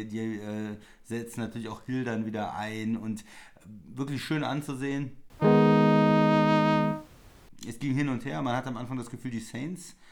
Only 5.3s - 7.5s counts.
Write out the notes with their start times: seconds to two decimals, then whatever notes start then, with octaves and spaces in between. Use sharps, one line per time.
5.42 D#3 G#3 B3 D#4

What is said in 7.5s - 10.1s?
Es ging hin und her. Man hat am Anfang das Gefühl, die Saints